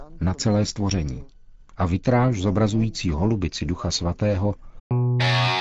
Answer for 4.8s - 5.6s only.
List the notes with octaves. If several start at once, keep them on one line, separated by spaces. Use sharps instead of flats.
B2
F#2